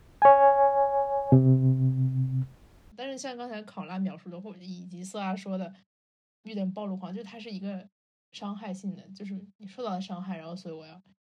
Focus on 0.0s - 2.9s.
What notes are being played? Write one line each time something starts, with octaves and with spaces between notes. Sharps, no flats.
C#5 G#5
C3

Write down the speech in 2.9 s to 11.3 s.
但是像刚才考拉描述的，或者以及色拉说的，遇点暴露狂，就他是一个伤害性的，就是你受到了伤害，然后所以我要